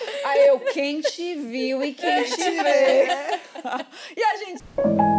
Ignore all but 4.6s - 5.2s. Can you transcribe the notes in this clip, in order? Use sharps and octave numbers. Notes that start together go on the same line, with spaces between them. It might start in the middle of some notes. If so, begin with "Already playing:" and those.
C#5
G#2 E3 A3 D5
G#5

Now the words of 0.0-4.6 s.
Aí eu, quem te viu e quem te vê. e a gente